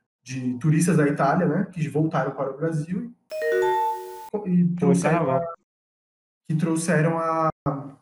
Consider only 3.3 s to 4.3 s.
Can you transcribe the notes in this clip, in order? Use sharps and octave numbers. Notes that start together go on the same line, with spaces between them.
D#5
A#4
F#4
A5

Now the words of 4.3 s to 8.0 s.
e, e trouxeram a, que trouxeram a